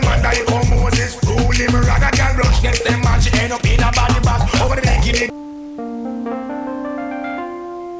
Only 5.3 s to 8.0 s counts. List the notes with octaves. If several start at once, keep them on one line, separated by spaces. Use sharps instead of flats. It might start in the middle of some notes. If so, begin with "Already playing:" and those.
Already playing: D4
A#3
C4
A#3
C4
D4
C5
D5
F5
G5
F5
F4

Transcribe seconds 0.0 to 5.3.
man die come Moses rule him rock. A girl brush get them match end up in a body bag. Over the dicky